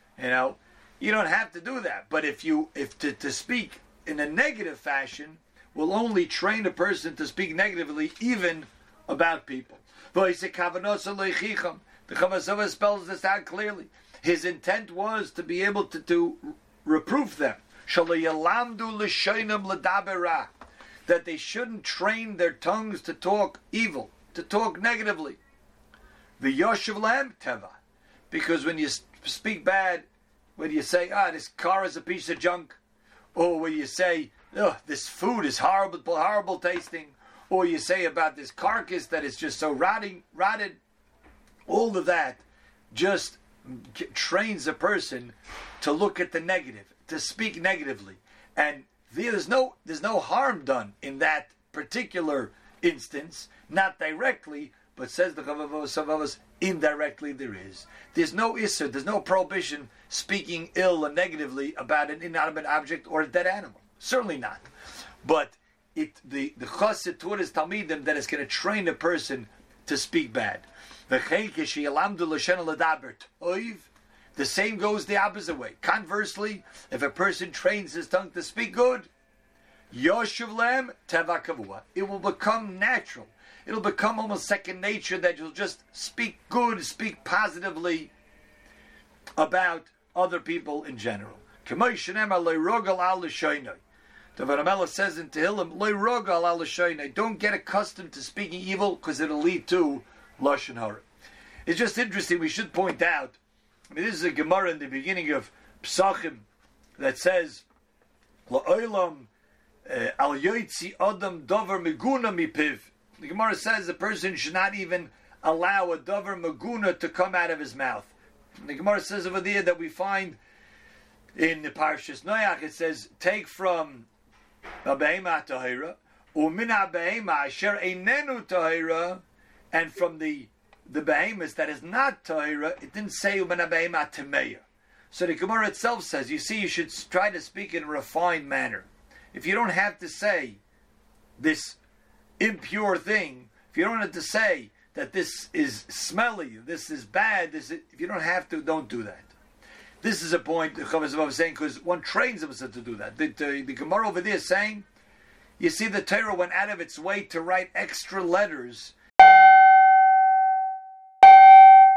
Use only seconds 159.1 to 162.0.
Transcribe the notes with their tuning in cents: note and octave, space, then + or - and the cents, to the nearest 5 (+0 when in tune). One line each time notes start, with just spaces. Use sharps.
G5 -45
G5 -30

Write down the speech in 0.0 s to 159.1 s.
You know, you don't have to do that. But if you if to, to speak in a negative fashion will only train a person to speak negatively, even about people. The Chovos HaLevavos spells this out clearly. His intent was to be able to, to reproof them. That they shouldn't train their tongues to talk evil, to talk negatively. The Yoshev Lam Teva. Because when you speak bad, when you say, ah, this car is a piece of junk, or when you say, oh, this food is horrible, horrible tasting, or you say about this carcass that is just so rotting, rotted, all of that just trains a person to look at the negative, to speak negatively. And there's no there's no harm done in that particular instance, not directly, but says the Chovos HaLevavos indirectly there is. There's no issur, there's no prohibition speaking ill and negatively about an inanimate object or a dead animal. Certainly not. But it the the chassid taught his talmidim that it's going to train a person to speak bad. The same goes the opposite way. Conversely, if a person trains his tongue to speak good, It will become natural. It'll become almost second nature that you'll just speak good, speak positively about other people in general. The Varamela says in Tehillim, don't get accustomed to speaking evil because it'll lead to Lashon Hara. It's just interesting, we should point out, I mean, this is a Gemara in the beginning of Psachim that says, La'olam uh, al yoitzi adam dover meguna mipiv. The Gemara says the person should not even allow a dover meguna to come out of his mouth. The Gemara says over there that we find in the Parshas Noach, it says, take from a behema tahira, einenu tahira, and from the the behemoth that is not tahira, it didn't say umina behema temeya. So the Gemara itself says, you see, you should try to speak in a refined manner if you don't have to say this impure thing, if you don't have to say that this is smelly, this is bad, this is, if you don't have to, don't do that. This is a point the Chavis is saying because one trains himself to do that. The, the, the Gemara over there is saying, you see, the Torah went out of its way to write extra letters